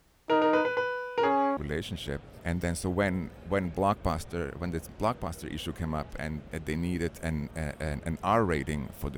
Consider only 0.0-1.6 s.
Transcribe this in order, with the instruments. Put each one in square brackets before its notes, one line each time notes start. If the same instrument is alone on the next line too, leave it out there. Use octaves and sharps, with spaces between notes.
[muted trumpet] D#4 [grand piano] A#4
[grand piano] A#4
B4
B4
B4
A#4
[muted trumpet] C#4 [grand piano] G#4